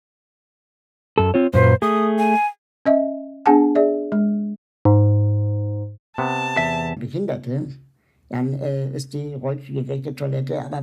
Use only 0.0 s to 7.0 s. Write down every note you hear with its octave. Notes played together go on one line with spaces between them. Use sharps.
F#2 A4
C4 F4 C#5
F#2 A#2 B4 C5
A3 G#4 D#6
G#5
C#4 D#5 E5
B3 D4 G#4 F#5 G#5 A5
G#4 D5 E5
G#3
G#2
C3 B3 A5
E2 E5